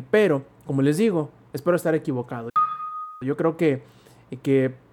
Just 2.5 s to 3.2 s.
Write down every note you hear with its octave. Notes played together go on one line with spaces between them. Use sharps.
D#6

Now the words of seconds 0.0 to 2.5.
pero como les digo, espero estar equivocado.